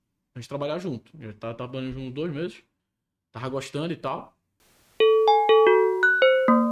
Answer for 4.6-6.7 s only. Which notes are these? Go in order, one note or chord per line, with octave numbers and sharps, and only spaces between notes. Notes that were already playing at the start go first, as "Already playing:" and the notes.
A4
G#5
A4
F#4
F#6
C5
A#3